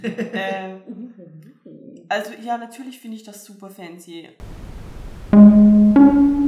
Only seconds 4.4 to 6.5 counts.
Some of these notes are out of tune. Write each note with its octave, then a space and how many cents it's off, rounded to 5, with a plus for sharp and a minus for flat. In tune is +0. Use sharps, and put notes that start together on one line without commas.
G#3 +15
C#4 +45